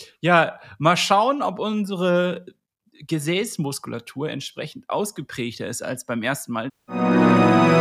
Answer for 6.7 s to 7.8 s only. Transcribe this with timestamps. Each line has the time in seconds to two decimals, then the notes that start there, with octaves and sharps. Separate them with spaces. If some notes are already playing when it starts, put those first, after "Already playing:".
6.87 A#2 F#3 B3 D#4 D#6
7.29 E3 B3 E4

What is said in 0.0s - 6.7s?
ja, mal schauen, ob unsere Gesäßmuskulatur entsprechend ausgeprägter ist als beim ersten Mal.